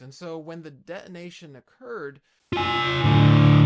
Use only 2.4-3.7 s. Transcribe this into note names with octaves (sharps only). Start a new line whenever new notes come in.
F4 G#5
A2 D3